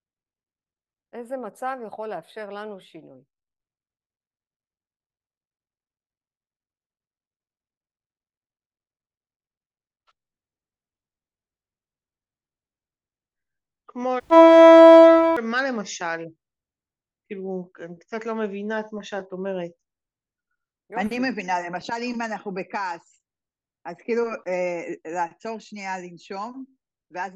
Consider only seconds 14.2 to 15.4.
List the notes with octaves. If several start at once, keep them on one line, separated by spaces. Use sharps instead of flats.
E4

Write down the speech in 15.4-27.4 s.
מה למשל? כאילו, אני קצת לא מבינה את מה שאת אומרת. אני. מבינה, למשל אם אנחנו בכעס, אז כאילו אה, לעצור שנייה לנשום, ואז